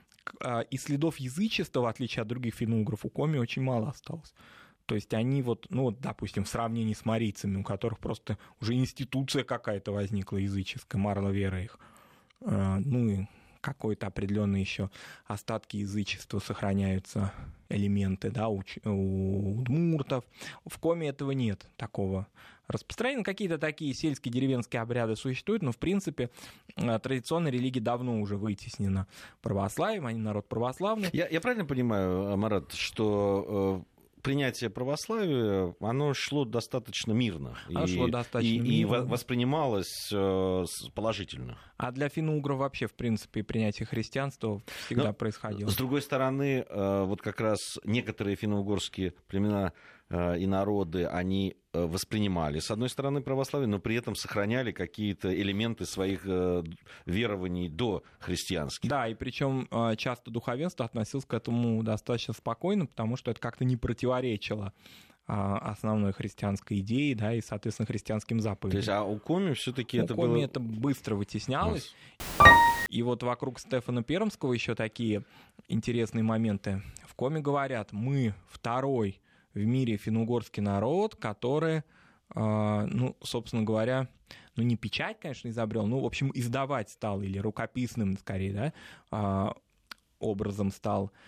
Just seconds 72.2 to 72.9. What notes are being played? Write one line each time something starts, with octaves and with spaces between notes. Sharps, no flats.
D6
A#6
A#5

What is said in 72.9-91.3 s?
и вот вокруг Стефана Пермского еще такие интересные моменты. В Коме говорят, мы второй в мире финно-угорский народ, который, а, ну, собственно говоря, ну, не печать, конечно, изобрел, ну, в общем, издавать стал, или рукописным, скорее, да, а, образом стал